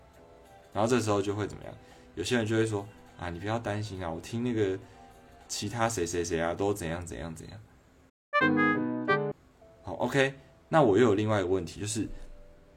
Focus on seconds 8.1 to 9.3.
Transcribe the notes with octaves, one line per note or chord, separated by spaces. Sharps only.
D5
G#2 D#3 B3 C5
G#4
B2 B3 D#4
D3 G#3 D4 G4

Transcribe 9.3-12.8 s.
好，OK。那我又有另外一个问题，就是